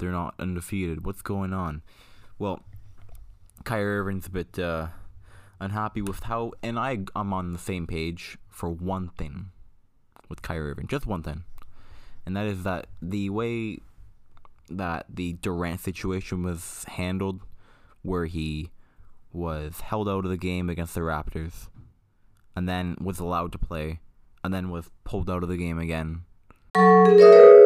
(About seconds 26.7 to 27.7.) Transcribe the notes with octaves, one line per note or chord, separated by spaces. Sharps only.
F#3 A4 C#6
G#4
A#4 C#5 E5 D#6
G#4 B4 C#5